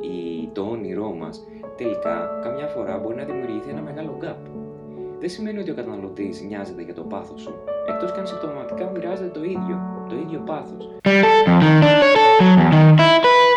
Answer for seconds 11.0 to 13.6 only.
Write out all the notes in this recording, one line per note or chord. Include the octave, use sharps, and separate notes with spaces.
G3
A4
F2
D#3
D4
C#5
A4
F#3
E2
D#3
E4
B4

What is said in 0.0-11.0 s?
το όνειρό μας, τελικά καμιά φορά μπορεί να δημιουργηθεί ένα μεγάλο gap δεν σημαίνει ότι ο καταναλωτής νοιάζεται για το πάθος σου. Εκτός κι αν συμπτωματικά μοιράζεται το ίδιο, το ίδιο πάθος.